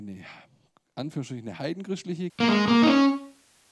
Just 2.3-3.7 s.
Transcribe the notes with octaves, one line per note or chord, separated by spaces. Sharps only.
A#3
G#3
A#3
D#4
C#4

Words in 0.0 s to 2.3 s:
eine, Anführungsstrichen eine heidenchristliche